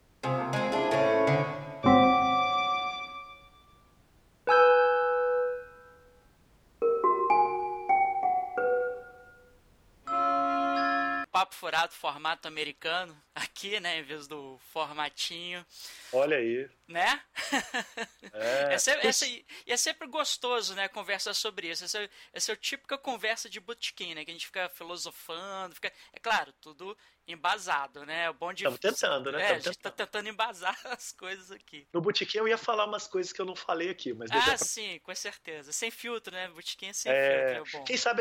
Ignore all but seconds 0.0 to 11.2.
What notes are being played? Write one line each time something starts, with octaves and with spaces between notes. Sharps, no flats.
C3 C4 F4 G#4
A#3 A4
G#3 C4
D4 E4 G#4
A2 C#4
D3 D#5 G#5
G#1 C4 C#5 F#5 D6 B6
B4 G#5 E6 G6
A#4
F#4
G#5
G5
F#5
B4
C#4 F4 E6
E6 G#6 A6